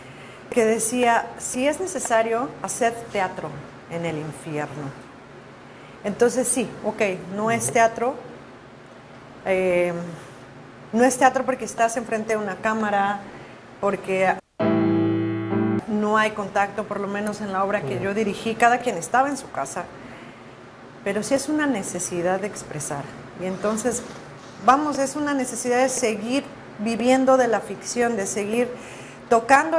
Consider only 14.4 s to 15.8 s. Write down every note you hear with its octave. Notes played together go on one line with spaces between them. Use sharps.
A2 E3 G3 E4
A2 G3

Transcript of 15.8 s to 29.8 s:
no hay contacto, por lo menos en la obra que yo dirigí, cada quien estaba en su casa pero sí es una necesidad de expresar. Y entonces, vamos, es una necesidad de seguir viviendo de la ficción, de seguir tocando